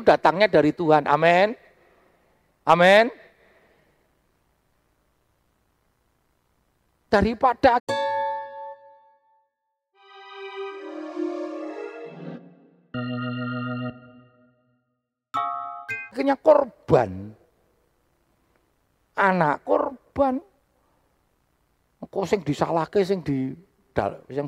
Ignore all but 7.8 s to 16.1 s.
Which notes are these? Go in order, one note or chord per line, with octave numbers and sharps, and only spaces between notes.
C#5 A5
G4 G5 B5 D#6
D#4 F4 C#5 D5
G#4 A#4 E5 F5 E6
D#3 F3 A#3 B3 C#4 G4
B2 B3 D#5 F6
F5 G#5 C#6 D#6 E6
G6 C7 D#7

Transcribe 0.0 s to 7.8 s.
datangnya dari Tuhan. Amin. Amin. Daripada